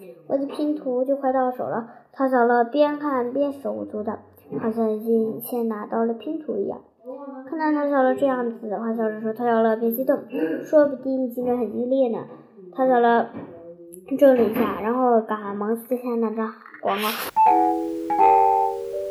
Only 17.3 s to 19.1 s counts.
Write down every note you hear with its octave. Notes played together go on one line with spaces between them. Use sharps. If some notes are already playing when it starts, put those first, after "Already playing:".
A5
E4 G#4 B4 F#5 G#5
G#5
G4 A#4 C#5 G5 A5
G4 B4 D5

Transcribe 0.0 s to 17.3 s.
我的拼图就快到手了。陶小乐边看边手舞足蹈，好像已经先拿到了拼图一样。看到陶小乐这样子，的话小姐说：“他小乐别激动，说不定竞争很激烈呢。”他小乐怔了一下，然后赶忙撕下那张广告，